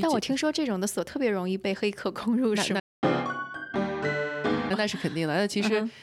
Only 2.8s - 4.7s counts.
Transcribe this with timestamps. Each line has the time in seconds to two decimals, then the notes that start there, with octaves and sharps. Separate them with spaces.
3.03 D2 C#3 F3 B3 C4 D4
3.26 C#6 F#6
3.54 G6
3.74 D#2 G3
4.02 D3 B6
4.44 D#2 G#2 G#3 B3